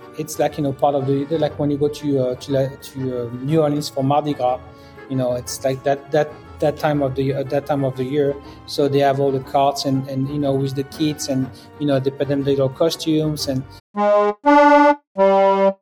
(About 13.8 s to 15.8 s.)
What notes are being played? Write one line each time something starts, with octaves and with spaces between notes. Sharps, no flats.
G#3
D4
G3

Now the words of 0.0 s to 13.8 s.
it's like you know part of the like when you go to uh, to, to uh, New Orleans for Mardi Gras, you know it's like that that that time of the uh, that time of the year. So they have all the carts and, and you know with the kids and you know they put them little costumes and